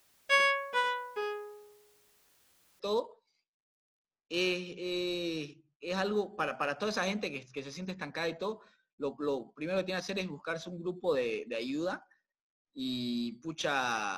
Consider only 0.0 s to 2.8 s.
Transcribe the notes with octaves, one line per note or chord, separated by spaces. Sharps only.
C#5
B4
G#4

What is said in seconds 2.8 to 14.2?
todo. Eh, es algo para, para toda esa gente que, se siente estancada y todo, lo, primero que tiene que hacer es buscarse un grupo de, ayuda y pucha,